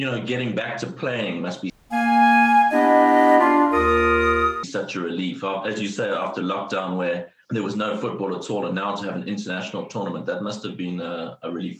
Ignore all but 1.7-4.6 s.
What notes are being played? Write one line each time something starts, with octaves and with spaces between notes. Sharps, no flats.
A#3 F5 G#5
B3 D4 E4 G4 D#5
D4 F4
D#2 F4 A#4 D#6